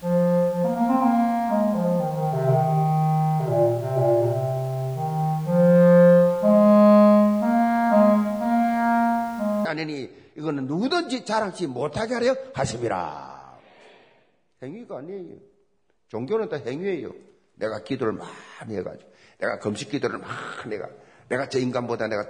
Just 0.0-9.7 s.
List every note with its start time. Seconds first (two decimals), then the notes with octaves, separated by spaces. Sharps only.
0.02 F3
0.52 F3
0.64 A#3
0.75 A#3
0.89 C4
1.01 A#3
1.50 G#3
1.74 F3
1.99 D#3
2.16 D#3
2.33 C3
2.48 D#3
3.39 C3
3.47 A#2
3.80 C3
3.96 A#2
4.22 C3
4.94 D#3
5.44 F3
6.43 G#3
7.42 A#3
7.91 G#3
8.41 A#3
9.38 G#3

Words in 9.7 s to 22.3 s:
아니니 이거는 누구든지 자랑치 못하게 하려 하심이라. 행위가 아니에요. 종교는 다 행위예요. 내가 기도를 많이 해가지고, 내가 금식 기도를 많이 해가, 내가 저 인간보다 내가